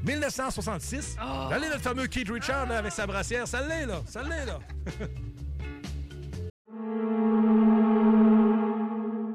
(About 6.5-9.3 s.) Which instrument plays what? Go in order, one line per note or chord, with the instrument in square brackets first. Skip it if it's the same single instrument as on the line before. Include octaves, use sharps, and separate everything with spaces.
[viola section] A3 A#3 G#4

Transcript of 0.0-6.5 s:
1966. Oh! Allez, notre fameux Keith Richard là, avec sa brassière. Ça l'est, là. Ça l'est, là.